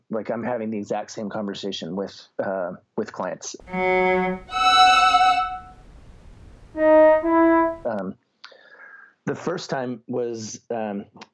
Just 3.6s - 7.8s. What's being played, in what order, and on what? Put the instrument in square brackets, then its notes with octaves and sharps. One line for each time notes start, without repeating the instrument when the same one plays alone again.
[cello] F#3
[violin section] F#5 E6
[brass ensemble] D#4
E4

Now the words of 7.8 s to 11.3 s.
Um, the first time was um,